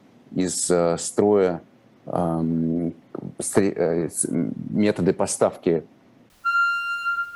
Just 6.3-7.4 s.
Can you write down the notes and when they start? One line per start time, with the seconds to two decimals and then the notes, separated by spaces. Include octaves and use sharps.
6.46 F6